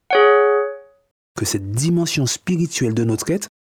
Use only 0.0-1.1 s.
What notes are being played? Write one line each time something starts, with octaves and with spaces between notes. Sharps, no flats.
G#4 C#5 F#5